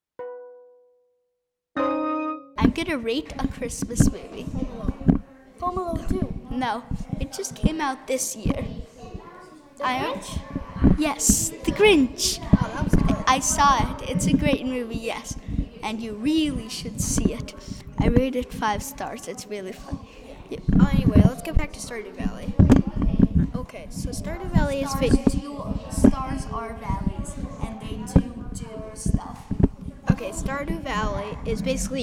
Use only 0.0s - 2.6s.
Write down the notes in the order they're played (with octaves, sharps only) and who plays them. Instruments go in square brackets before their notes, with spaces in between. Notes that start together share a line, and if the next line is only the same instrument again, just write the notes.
[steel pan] B4
[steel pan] C#4 C5 [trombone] D#4 [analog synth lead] D#6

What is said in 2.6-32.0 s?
I'm gonna rate a Christmas movie. Home Alone. Home Alone 2. No, it just came out this year. The I- Grinch? Yes, The Grinch. Oh, that was good. I saw it. It's a great movie, yes. And you really should see it. I rated five stars. It's really fun. Yep. Oh, anyway, let's get back to Stardew Valley. Okay, so Stardew Valley is fa- do, stars are valleys, and they do do stuff. okay. Stardew Valley is basically